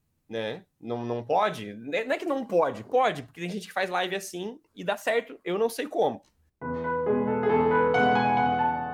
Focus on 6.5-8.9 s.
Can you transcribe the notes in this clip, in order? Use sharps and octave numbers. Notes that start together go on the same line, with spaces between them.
E2 B4
B4
B2 G#3 G#4
A4
G#4
E2 A4
B4
B2 G#3 F#5
G#5
E2 F#5
A5